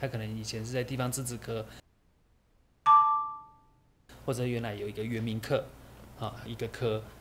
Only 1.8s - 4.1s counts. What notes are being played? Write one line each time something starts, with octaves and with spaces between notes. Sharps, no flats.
A5 D6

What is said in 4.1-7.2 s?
或者原来有一个原民课，啊，一个科，